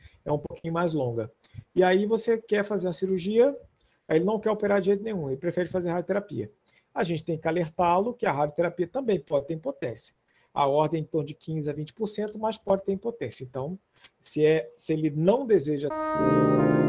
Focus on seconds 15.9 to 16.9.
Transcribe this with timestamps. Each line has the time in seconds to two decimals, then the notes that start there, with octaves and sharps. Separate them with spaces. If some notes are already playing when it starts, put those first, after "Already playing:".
Already playing: D#4
16.14 D2 C3 D#3 G3
16.58 F4